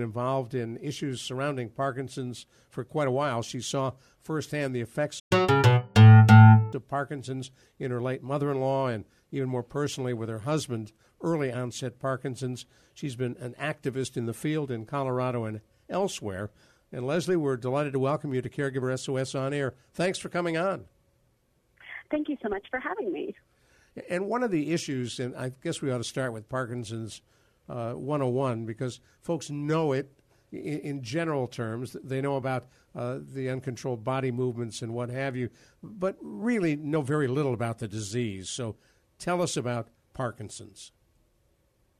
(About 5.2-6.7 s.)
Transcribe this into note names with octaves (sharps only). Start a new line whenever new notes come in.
F#3
C#3
B2
A2
A2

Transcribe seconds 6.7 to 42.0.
of Parkinson's in her late mother in law and even more personally with her husband, early onset Parkinson's. She's been an activist in the field in Colorado and elsewhere. And Leslie, we're delighted to welcome you to Caregiver SOS on air. Thanks for coming on. Thank you so much for having me. And one of the issues, and I guess we ought to start with Parkinson's uh, 101 because folks know it in, in general terms. They know about uh, the uncontrolled body movements and what have you, but really know very little about the disease. So tell us about Parkinson's.